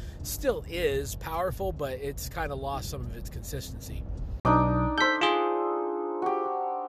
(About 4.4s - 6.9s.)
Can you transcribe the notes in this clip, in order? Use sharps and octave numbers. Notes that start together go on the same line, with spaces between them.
B1 D4 D#4 D6
A4 C5 G6 B6
F4 G#4
F#4 G4